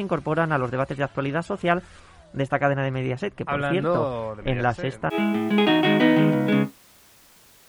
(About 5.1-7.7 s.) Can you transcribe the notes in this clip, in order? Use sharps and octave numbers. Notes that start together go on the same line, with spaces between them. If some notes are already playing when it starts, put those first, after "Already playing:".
Already playing: E4 G#4
G#3
A2
G#3
G#4
E2 D#4 F#4
D#3 G#3 D#4 F#4
E2 B3 D#4
D#3 G#3
C#2
C#3 G#3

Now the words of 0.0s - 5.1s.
incorporan a los debates de actualidad social de esta cadena de Mediaset, que por Hablando cierto, en la sexta